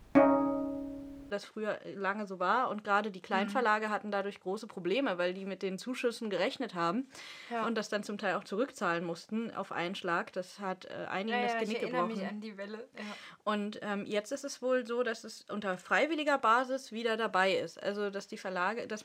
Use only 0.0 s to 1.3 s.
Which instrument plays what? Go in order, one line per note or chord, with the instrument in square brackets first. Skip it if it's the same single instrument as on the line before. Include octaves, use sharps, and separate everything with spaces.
[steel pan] C#4 D#4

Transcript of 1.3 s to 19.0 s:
das früher lange so war. Und gerade die Kleinverlage hatten dadurch große Probleme, weil die mit den Zuschüssen gerechnet haben Ja. und das dann zum Teil auch zurückzahlen mussten auf einen Schlag. Das hat äh, einigen Ja, das ja, ich Genick erinnere gebrochen. mich an die Welle. Ja. Und ähm, jetzt ist es wohl so, dass es unter freiwilliger Basis wieder dabei ist. Also dass die Verlage, dass